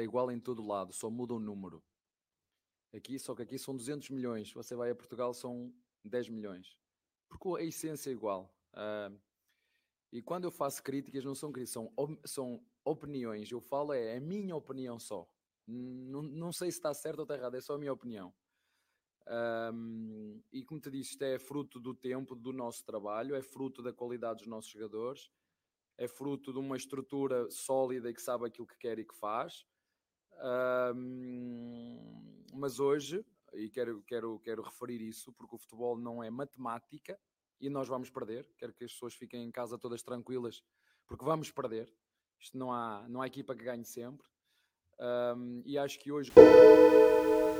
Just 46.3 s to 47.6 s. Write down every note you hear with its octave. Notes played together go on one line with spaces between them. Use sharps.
D#4 A4 B4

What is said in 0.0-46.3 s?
igual em todo lado, só muda o número. Aqui, só que aqui são 200 milhões, você vai a Portugal são 10 milhões. Porque a essência é igual. Uh, e quando eu faço críticas, não são críticas, são, são opiniões. Eu falo é a minha opinião só. Não, não sei se está certo ou está errado, é só a minha opinião. Um, e como te disse, isto é fruto do tempo, do nosso trabalho, é fruto da qualidade dos nossos jogadores, é fruto de uma estrutura sólida e que sabe aquilo que quer e que faz. Um, mas hoje, e quero, quero, quero referir isso, porque o futebol não é matemática, e nós vamos perder. Quero que as pessoas fiquem em casa todas tranquilas, porque vamos perder. Isto não há, não há equipa que ganhe sempre. Um, e acho que hoje